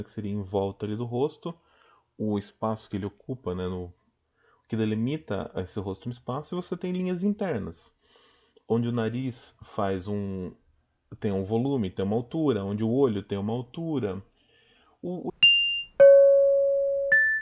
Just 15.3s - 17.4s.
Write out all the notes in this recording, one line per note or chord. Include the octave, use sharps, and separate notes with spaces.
F7
C#5
A6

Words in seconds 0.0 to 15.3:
né, que seria em volta ali do rosto, o espaço que ele ocupa, né, no, que delimita esse rosto no espaço, e você tem linhas internas, onde o nariz faz um tem um volume, tem uma altura, onde o olho tem uma altura. O,